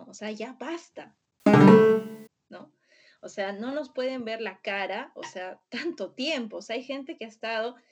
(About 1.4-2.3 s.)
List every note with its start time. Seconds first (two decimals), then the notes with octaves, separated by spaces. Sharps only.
1.46 G#3
1.53 D3
1.60 G3
1.67 A3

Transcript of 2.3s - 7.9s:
¿no? O sea, no nos pueden ver la cara, o sea, tanto tiempo. O sea, hay gente que ha estado